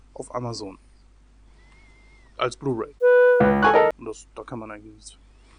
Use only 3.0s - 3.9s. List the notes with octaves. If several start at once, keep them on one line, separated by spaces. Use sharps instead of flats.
B4
C#2
A4 G#5 C#6 F#6
A4 A#4 D#5 A5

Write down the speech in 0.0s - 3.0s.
auf Amazon. Als Blu-ray.